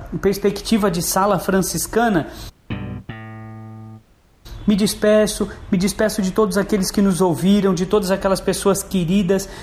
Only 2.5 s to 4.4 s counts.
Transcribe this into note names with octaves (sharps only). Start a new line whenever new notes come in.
B1 G2 B2 D3
A2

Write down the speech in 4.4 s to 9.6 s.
Me despeço, me despeço de todos aqueles que nos ouviram, de todas aquelas pessoas queridas,